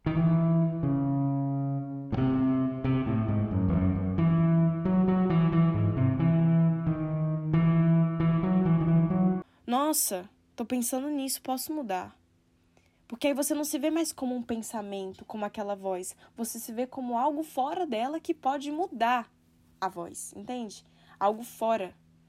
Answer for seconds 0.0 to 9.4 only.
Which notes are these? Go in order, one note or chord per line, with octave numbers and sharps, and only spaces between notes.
D#3
E3
C#3
A2
C3
C3
A2
G#2
F#2
E2
F#2
F#2
E3
F#3
F#3
E3
E3
G#2
C3
E3
D#3
E3
E3
F#3
E3
D#3
E3
F#3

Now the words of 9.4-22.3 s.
nossa, tô pensando nisso, posso mudar. Porque aí você não se vê mais como um pensamento, como aquela voz, você se vê como algo fora dela que pode mudar a voz, entende? Algo fora